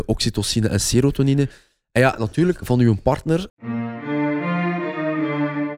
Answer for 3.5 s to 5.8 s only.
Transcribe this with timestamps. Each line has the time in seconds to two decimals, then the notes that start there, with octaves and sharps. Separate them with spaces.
3.62 A#2 A#3
4.02 D3 D4
4.41 F3 F4
4.80 D#3 D#4
5.19 D3 D4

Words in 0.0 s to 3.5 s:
oxytocine en serotonine. En ja, natuurlijk, van uw partner,